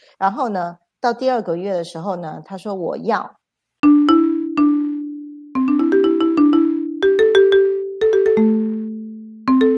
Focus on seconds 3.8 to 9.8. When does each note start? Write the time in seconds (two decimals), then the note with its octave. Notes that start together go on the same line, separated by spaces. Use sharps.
3.83 D4
4.09 E4
4.57 D4
5.55 C4
5.68 D4
5.79 E4
5.92 G4
6.04 E4
6.21 E4
6.37 D4
6.53 E4
7.03 G4
7.19 A4
7.35 G4
7.52 G4
8.01 A4
8.13 G4
8.26 A4
8.37 A3
9.48 C4
9.61 A4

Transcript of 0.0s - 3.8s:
然后呢，到第二个月的时候呢，他说我要。